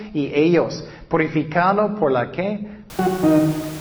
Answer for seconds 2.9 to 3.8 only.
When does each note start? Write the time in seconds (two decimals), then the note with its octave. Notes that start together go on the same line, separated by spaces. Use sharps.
2.99 F#3 F#4
3.23 D#3 D#4